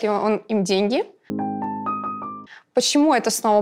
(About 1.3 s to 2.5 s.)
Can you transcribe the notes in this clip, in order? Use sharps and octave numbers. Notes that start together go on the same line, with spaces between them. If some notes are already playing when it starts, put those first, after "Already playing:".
Already playing: G#2 D#3 G#3 C4
G5
A5
D#6
D#6
D6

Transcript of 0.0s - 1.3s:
ли он им деньги,